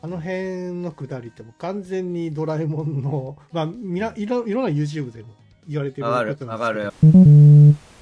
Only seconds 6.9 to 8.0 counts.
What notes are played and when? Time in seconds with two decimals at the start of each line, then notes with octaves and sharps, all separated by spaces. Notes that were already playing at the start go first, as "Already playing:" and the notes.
7.03 D#3
7.14 F#3
7.25 D3